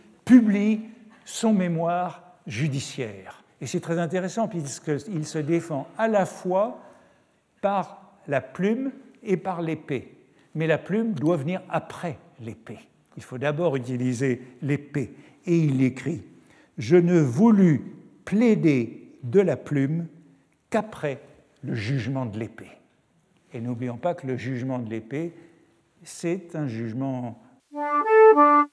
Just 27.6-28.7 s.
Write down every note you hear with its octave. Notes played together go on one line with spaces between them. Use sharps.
D4
A4
D4